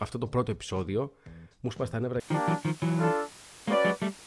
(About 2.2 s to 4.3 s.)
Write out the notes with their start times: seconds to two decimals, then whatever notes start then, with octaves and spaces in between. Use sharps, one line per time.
2.30 D#3 F3 A#3 D4 G4
2.48 E3 F#3
2.65 D#3 F3
2.82 E3 F#3
2.99 D4 F4 A4
3.67 G#3 A#3 C#4 F#4 B4 D5
3.85 F#3 G#3
4.02 G3 A3